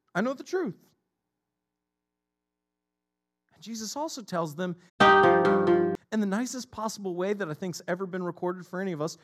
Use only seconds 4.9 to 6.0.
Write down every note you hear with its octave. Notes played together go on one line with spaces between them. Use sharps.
G2 D#4 G4
F3
G2
F3